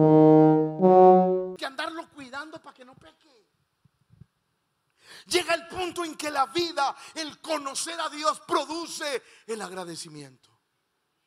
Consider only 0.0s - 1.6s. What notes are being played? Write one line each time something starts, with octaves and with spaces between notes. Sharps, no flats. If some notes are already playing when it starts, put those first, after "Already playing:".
Already playing: D#3
F#3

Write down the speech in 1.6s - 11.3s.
que andarlo cuidando para que no peque. Llega el punto en que la vida, el conocer a Dios, produce el agradecimiento.